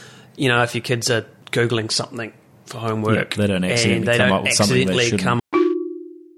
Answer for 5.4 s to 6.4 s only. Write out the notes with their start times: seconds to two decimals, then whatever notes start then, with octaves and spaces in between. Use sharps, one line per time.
5.53 D#4 F4 F#4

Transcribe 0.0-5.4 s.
you know if your kids are googling something for homework, Yeah, they don't accidentally and they come don't up with something they come